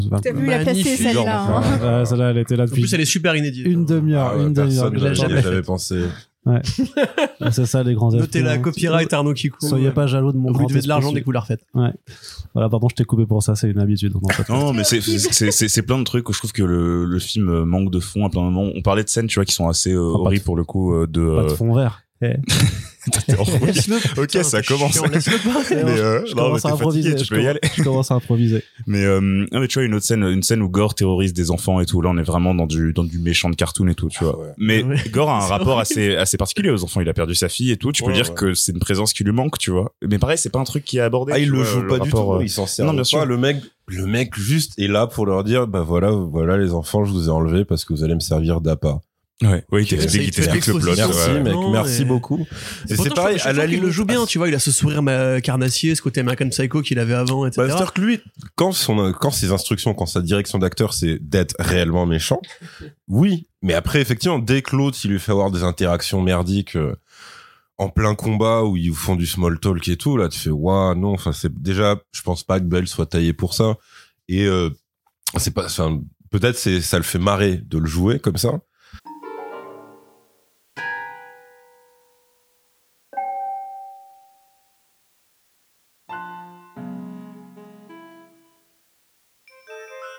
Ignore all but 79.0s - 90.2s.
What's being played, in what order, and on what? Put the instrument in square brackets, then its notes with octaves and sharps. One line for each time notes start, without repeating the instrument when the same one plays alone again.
[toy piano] D4 D#4 A#5
[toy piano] F#4 G4 B5 [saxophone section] A4 A#4
[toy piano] C#5 F#5 G#5
[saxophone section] C3 G3 A#4 [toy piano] D#5 C6
[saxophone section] A2 D3 [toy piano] G4
[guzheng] B4 G5 G#5 A#5
[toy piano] C#5 G5
[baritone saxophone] F3 [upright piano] A5 C6 F#6
[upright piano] C#3 [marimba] F#3 B3 [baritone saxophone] G#3
[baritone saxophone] G#3
E4
[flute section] C5 [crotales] D7
[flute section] A4 D#5 [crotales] G6 E7
[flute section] C5 D#5 [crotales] D7
[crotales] E6 F#6 E7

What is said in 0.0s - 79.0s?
T'as vu la placer celle-là. hein. Celle-là, elle était là En depuis plus, elle est super inédite. une demi-heure, Ah ouais, une demi-heure. jamais pensé. Ouais, c'est ça les grands Notez la copyright Arnaud Kikou. Soyez pas jaloux de mon Vous devez de l'argent des couleurs faites. Voilà, pardon, je t'ai coupé pour ça, c'est une habitude. Non, mais c'est c'est c'est c'est plein de trucs où je trouve que le le film manque de fond à plein de moments. On parlait de scènes, tu vois, qui sont assez euh, de- horribles pour le coup euh, de. Pas de fond vert. Eh. Ok, ça commence. euh, je commence à improviser. je commence- à improviser. Mais euh, non, mais tu vois une autre scène, une scène où Gore terrorise des enfants et tout. Là, on est vraiment dans du dans du méchant de cartoon et tout, tu vois. ouais. Mais Ouais. Gore a un rapport horrible. assez assez particulier aux enfants. Il a perdu sa fille et tout. Tu peux dire que c'est une présence qui lui manque, tu vois. Mais pareil, c'est pas un truc qui est abordé. Ah, il le vois, joue pas du rapport, tout. euh, Il s'en sert non, bien sûr. Le mec, le mec juste est là pour leur dire, bah voilà, voilà les enfants, je vous ai enlevés parce que vous allez me servir d'appât. Ouais, ouais, il t'explique, il il t'explique le plot. Merci, ouais. mec, Non, merci et- beaucoup. Et c'est pareil, je à la trouve qu'il limite. le joue bien, tu vois, il a ce sourire ma- carnassier, ce côté American Psycho qu'il avait avant, etc. Bah, C'est-à-dire que lui, quand son, quand ses instructions, quand sa direction d'acteur, c'est d'être réellement méchant, oui. Mais après, effectivement, dès que l'autre, il lui fait avoir des interactions merdiques, euh, en plein combat où ils font du small talk et tout, là, tu fais, waouh, non, enfin, c'est déjà, je pense pas que Bell soit taillé pour ça. Et, euh, c'est pas, enfin, peut-être c'est, ça le fait marrer de le jouer comme ça.